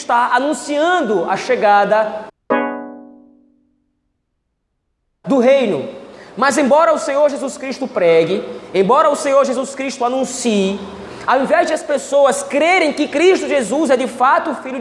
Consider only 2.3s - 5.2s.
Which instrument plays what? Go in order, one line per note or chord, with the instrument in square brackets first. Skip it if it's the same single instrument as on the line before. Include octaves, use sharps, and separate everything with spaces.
[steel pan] B3 D4 G#4 B4 C#5 D#5